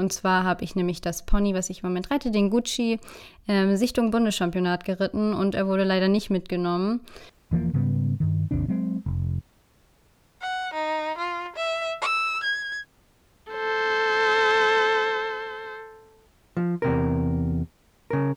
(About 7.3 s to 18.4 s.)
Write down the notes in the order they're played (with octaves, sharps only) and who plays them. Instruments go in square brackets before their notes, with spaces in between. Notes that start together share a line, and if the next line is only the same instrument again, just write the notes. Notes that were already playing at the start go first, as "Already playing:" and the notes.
[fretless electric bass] E1 E3 F3 A#3
G#2 C#3 G3 B3
G2 D#3
G#1 D#2 C3 D4
F#3 G#3 C4
F1
[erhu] F#5
D#4
F4
E5
E6
G#6
[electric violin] A4 C5
[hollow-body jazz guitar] F3
E2 C3 A#4
C#3 A#4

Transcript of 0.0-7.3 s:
Und zwar habe ich nämlich das Pony, was ich im Moment reite, den Gucci, ähm, Sichtung Bundeschampionat geritten und er wurde leider nicht mitgenommen.